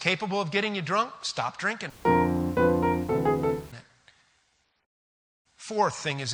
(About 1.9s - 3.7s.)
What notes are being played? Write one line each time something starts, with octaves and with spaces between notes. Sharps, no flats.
F2 D3 F3 A#4
F2 D3 F3 B4
A#4
D2 C3 E3 A4
G#4
A4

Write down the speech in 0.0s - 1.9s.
capable of getting you drunk, stop drinking